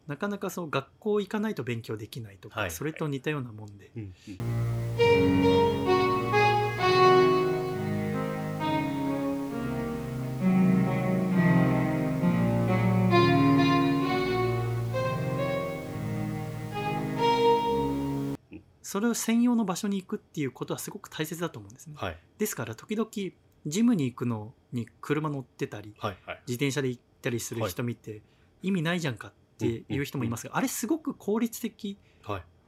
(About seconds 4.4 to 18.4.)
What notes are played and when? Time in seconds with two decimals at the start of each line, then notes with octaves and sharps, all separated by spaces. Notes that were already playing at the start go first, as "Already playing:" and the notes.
Already playing: A#1 A#2
4.97 G#1 F#2 C#3 A#4
5.42 A#4
5.88 A#1 A#2 F#4
6.33 G#4
6.78 F2 C3 D#3 F#4
7.68 G#1 G#2 D#3
8.14 C4
8.59 F2 C#3 D#4
9.05 C#4
9.50 C2 C3 D#3 A#3
10.40 C#2 C3 D#3 F#3
10.85 F#3
11.30 C#2 C3 D#3 F3
12.21 A#1 A#2 F3
12.67 F#3
13.11 D#2 C#3 F4
13.56 F4
14.01 A#1 A#2 F#4
14.92 F2 C3 D#3 C5
15.37 C#5
15.82 A#1 G#2 D#3
16.73 C#2 C3 D#3 G#4
17.18 A#4
17.63 C#2 C#3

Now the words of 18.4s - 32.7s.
それを専用の場所に行くっていうことはすごく大切だと思うんですね、はい。ですから時々ジムに行くのに車乗ってたりはい。はい。自転車で行ったりする人見て、意味ないじゃんかっていう人もいますが、あれすごく効率的はい。